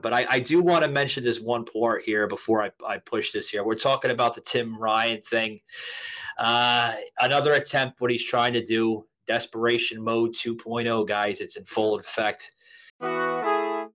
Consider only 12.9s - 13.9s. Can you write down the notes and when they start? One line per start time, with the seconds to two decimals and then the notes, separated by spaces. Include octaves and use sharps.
13.02 E3 B3 F#4
13.42 A3 E4 G#4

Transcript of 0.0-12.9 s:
But I, I do want to mention this one part here before I, I push this here. We're talking about the Tim Ryan thing. Uh, another attempt, what he's trying to do, desperation mode 2.0, guys. It's in full effect